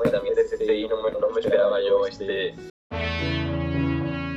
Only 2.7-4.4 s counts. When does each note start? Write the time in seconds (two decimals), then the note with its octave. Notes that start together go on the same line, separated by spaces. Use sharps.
2.91 E2 A3
3.19 C#3 E3
3.46 E2 C#4
3.74 C#3 E3
4.01 E2 C#4